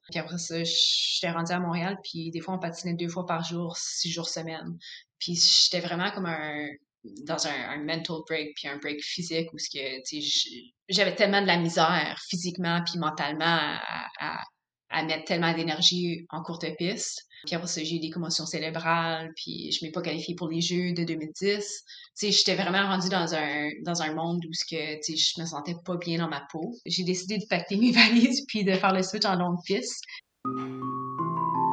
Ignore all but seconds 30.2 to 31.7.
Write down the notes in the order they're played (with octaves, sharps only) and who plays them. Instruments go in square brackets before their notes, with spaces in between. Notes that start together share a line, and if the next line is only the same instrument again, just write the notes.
[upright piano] C3 [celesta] D#6
[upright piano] C3 [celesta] C#6
[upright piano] E3 [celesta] C6
[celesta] B5
[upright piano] C3 [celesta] A5